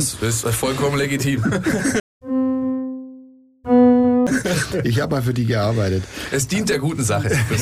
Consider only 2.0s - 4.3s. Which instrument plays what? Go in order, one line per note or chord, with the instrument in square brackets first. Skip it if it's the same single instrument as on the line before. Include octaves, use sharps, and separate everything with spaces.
[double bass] C4
B3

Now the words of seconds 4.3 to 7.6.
ich habe mal für die gearbeitet. Es dient der guten Sache.